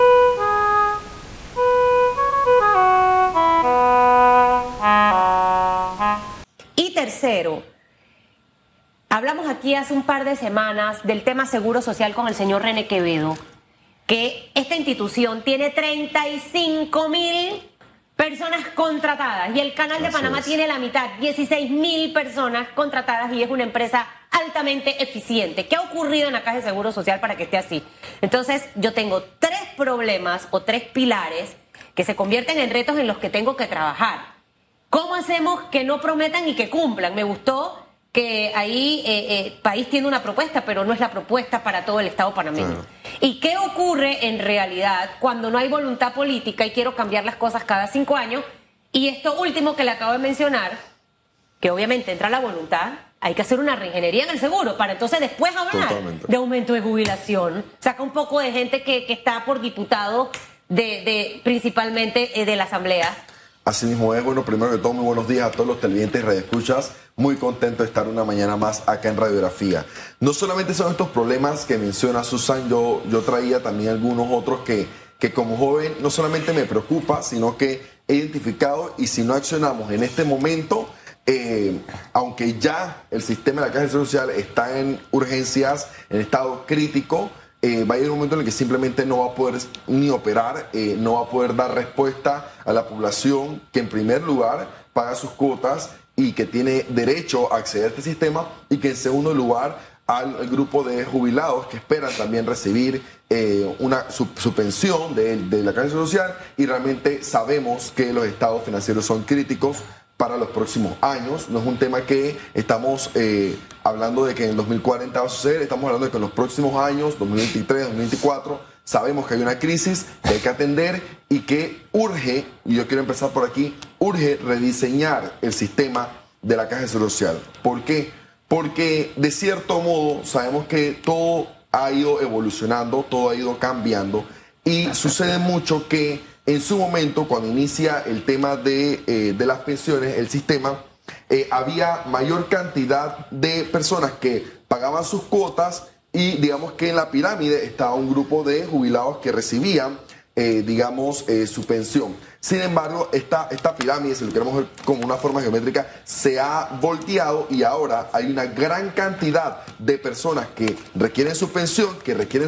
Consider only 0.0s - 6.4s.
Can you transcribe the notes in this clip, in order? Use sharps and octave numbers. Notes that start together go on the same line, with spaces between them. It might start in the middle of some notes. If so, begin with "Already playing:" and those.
Already playing: B4
G#4
B4
C#5
C#5
B4
G#4
F#4
E4
B3
G#3
F#3
G#3